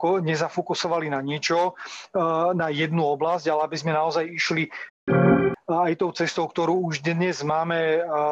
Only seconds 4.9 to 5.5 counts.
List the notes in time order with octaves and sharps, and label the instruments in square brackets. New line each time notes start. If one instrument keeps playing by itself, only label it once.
[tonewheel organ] C#3 F3 A#3 C#4 G4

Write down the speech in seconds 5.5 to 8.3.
aj tou cestou, ktorú už dnes máme